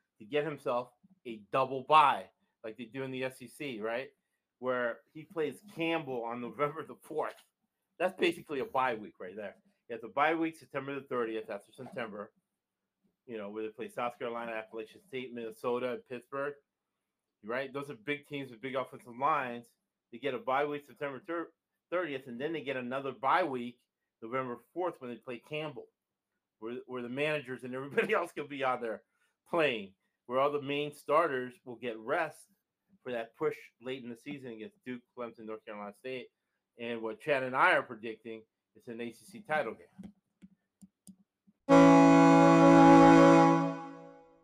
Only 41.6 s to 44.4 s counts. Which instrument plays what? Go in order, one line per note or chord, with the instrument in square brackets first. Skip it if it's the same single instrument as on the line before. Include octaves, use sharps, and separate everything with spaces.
[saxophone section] E3 C#4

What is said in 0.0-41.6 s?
to get himself a double bye, like they do in the SEC, right? Where he plays Campbell on November the 4th. That's basically a bye week right there. He has a bye week September the 30th after September, you know, where they play South Carolina, Appalachian State, Minnesota, and Pittsburgh. Right? Those are big teams with big offensive lines. They get a bye week September 30th, and then they get another bye week November 4th when they play Campbell, where, where the managers and everybody else can be on there playing, where all the main starters will get rest for that push late in the season against Duke, Clemson, North Carolina State. And what Chad and I are predicting is an ACC title game.